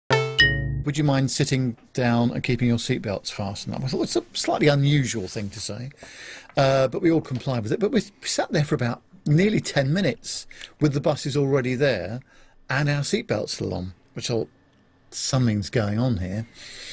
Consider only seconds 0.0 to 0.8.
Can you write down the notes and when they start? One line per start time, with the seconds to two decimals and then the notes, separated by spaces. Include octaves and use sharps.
0.11 C3 A4
0.39 B1 A2 C#3 A#6 F#7